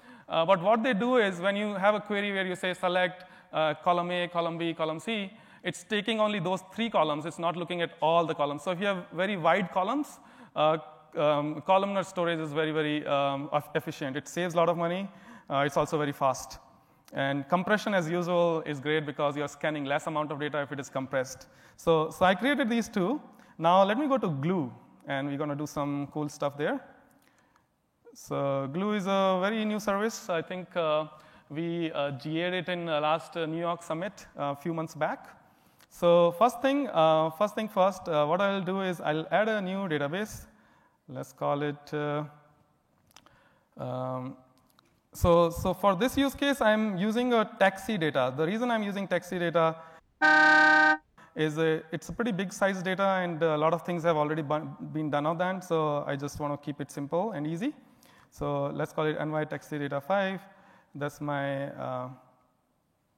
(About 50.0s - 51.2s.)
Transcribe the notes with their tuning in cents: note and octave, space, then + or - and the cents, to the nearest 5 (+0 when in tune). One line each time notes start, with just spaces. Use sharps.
D#4 -20 G5 +0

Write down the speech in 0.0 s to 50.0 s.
Uh, but what they do is when you have a query where you say select uh, column A, column B, column C, it's taking only those three columns. It's not looking at all the columns. So if you have very wide columns, uh, um, columnar storage is very, very um, efficient. It saves a lot of money. Uh, it's also very fast. And compression, as usual, is great because you're scanning less amount of data if it is compressed. So, so I created these two. Now let me go to Glue, and we're going to do some cool stuff there. So Glue is a very new service. I think uh, we uh, GA'd it in uh, last uh, New York Summit a uh, few months back. So first thing, first thing first, what I'll do is I'll add a new database. Let's call it. Um, so, so for this use case, I'm using a taxi data. The reason I'm using taxi data